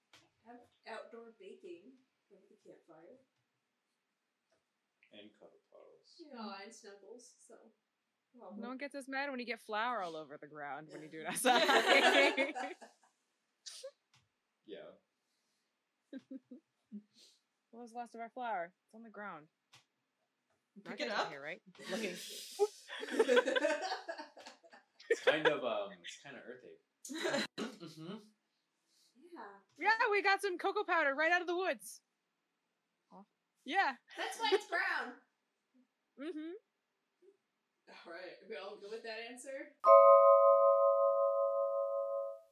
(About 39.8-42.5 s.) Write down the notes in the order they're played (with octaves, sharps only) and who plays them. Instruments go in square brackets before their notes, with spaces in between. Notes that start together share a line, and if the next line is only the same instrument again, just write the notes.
[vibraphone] C#5 E5 C6 D#6